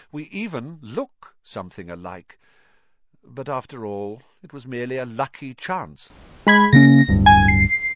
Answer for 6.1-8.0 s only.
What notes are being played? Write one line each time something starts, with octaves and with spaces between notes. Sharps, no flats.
G#3 B5 G#6
C#3 A#3 C#4 A#6
D1 G2
G#5
C7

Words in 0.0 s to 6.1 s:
We even look something alike. But after all, it was merely a lucky chance